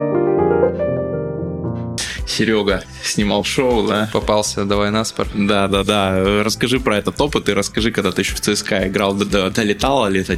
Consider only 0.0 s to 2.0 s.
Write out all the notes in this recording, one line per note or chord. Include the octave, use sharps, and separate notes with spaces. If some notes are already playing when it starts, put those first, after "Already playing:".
Already playing: D3 A#3 D5 D#5
G3 F4
G4
F2 G#4
A#4
G#3 C5
D5
C3
D5
D#3 A#4
F2
A#2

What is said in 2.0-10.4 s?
Серега снимал шоу, да. попался, давай наспор. Да, да, да. Расскажи про этот опыт и расскажи, когда ты еще в ЦСКА играл, долетало ли это